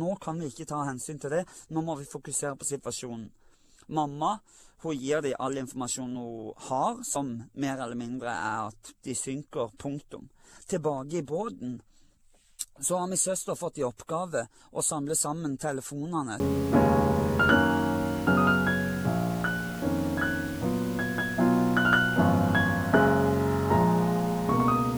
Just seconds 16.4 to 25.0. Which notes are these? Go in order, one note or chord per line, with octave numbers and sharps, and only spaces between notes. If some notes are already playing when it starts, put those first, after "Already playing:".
Already playing: F1 F2 C#3 G#3 C#4
F1 D#2 C#3 G#3 C#4
F6
F#2 D#3 A#3 C#4 F#6
F#2 C#3 F#3 B3 F6
D#6
F6
G#6
A#1 A#2 F3
F#6
F2 D#3 A#3 C#4
G#6
F#6
A#2 F#3 B3 F4
G#6
G#6
B1 B2 F#3 B3 F4
F#6
F6
F#6
G#1 F#2 F3 B3
G#6
F#1 F#2 C#3 G#3 F#6
A#1 A#2 F3 G#3 A#5
C#2 B2 A#3 C#6
C#6
D#6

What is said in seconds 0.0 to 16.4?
nå kan vi ikke ta hensyn til det, nå må vi fokusere på situasjonen. Mamma hun gir dem all informasjon hun har, som mer eller mindre er at de synker, punktum. Tilbake i båten så har min søster fått i oppgave å samle sammen telefonene